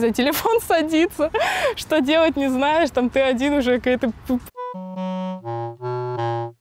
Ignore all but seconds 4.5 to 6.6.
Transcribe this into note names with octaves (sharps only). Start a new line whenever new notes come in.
B4
F#3
F#3
A#2
B2
A#2